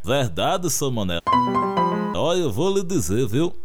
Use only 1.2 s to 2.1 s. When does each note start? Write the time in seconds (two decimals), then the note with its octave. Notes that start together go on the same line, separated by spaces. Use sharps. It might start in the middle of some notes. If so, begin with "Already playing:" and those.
1.27 C6
1.32 B2 B5
1.47 G3
1.55 C6
1.62 G3
1.77 F3 B5
1.92 G#3